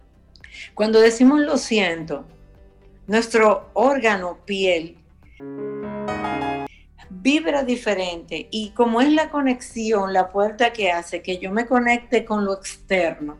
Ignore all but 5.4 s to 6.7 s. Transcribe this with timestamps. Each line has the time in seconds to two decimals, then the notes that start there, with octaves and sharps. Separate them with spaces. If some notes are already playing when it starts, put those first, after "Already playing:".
Already playing: C#3
5.58 G#3
5.83 C#2
6.08 D#2 D#5 F#5
6.24 F5 G#5
6.32 C#3
6.41 F5 G#5